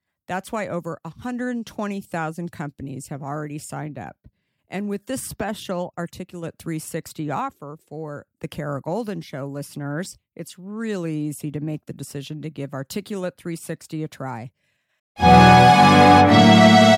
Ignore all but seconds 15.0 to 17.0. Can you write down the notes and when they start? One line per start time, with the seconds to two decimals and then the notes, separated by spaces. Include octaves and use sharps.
15.21 E2 B2 F#3 B3 D4 F#5 G#5
15.75 G2 D3 F#3 B3 D4
16.29 A2 F#3 A#3 E5 F#5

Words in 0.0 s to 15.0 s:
That's why over 120,000 companies have already signed up. And with this special Articulate 360 offer for the Kara Goldin Show listeners, it's really easy to make the decision to give Articulate 360 a try.